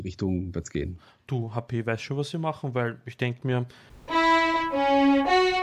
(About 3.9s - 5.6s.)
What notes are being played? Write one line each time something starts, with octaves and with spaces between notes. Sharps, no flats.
E4
C#4
F#4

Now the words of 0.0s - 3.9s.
Richtung wird es gehen. Du, HP weiß schon, was sie machen, weil ich denke mir,